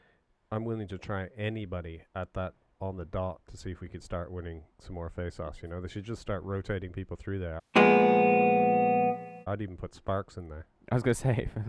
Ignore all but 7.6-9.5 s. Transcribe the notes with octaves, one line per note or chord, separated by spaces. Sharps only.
A#2 F3 G#3 B3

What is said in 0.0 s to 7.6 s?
I'm willing to try anybody at that on the dot to see if we could start winning some more face-offs. You know, they should just start rotating people through there.